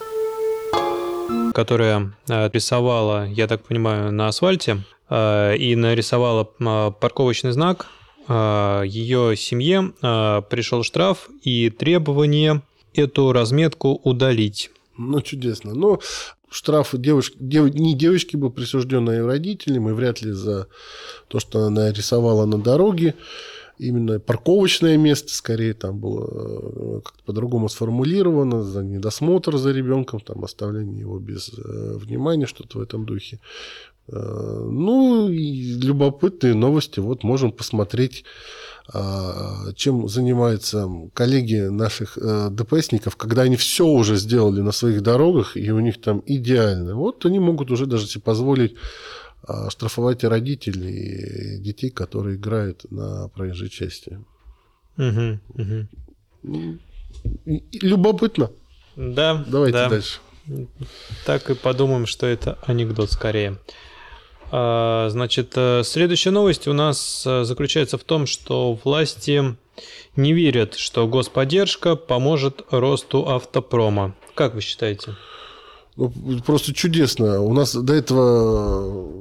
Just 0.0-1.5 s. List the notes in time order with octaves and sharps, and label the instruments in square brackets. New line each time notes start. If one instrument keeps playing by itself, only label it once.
[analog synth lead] A4
[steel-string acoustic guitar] F4 [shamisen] G#4 C#5 [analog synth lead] D6
[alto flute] A#3 [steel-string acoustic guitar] F4 [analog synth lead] E6